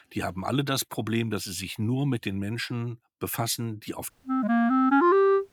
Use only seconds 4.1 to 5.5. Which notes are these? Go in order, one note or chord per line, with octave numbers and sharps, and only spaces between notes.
C4
G#3
A#3
C4
C#4
F4
G4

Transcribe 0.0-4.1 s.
Die haben alle das Problem, dass sie sich nur mit den Menschen befassen, die auf